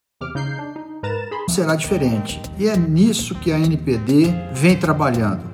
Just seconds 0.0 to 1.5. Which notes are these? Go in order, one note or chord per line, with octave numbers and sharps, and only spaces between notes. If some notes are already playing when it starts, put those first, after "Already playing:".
E2 C3 D6 F6
C#3 D#4 G6 C7
D4
D#4
G#2 A#4 B4 A#5 A6 E7
G#4 B5 C6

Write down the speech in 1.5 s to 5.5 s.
será diferente. E é nisso que a NPD vem trabalhando.